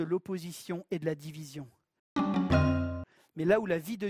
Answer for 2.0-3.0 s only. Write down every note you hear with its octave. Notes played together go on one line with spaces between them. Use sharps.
G3 C#4 D4
F#3 C#4
F2 D3 C4 D#5 F6